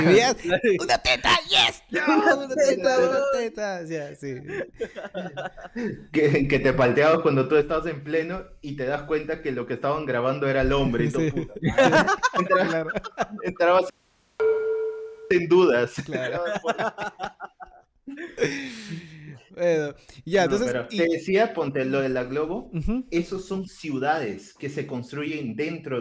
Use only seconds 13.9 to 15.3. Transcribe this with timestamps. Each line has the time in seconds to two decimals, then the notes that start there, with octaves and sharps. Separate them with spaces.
14.40 A4